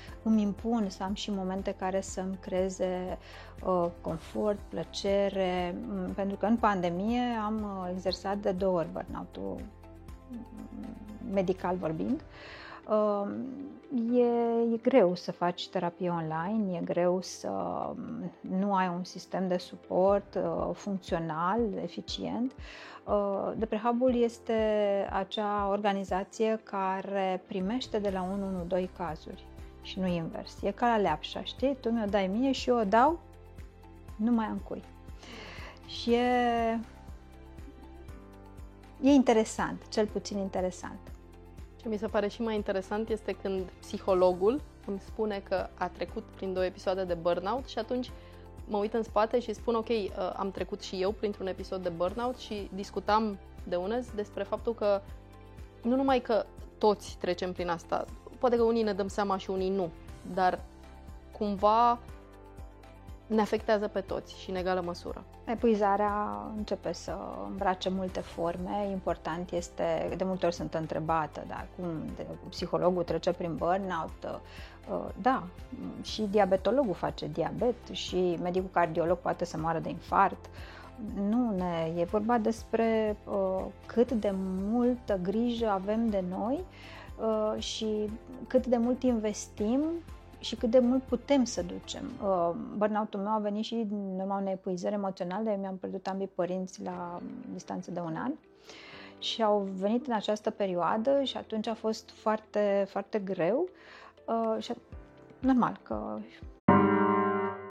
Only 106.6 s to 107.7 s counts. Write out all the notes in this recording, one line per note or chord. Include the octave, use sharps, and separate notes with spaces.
G#2 G3